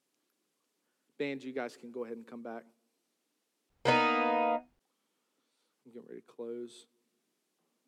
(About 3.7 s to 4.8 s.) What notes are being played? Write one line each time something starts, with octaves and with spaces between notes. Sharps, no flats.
A#3 B3 D#4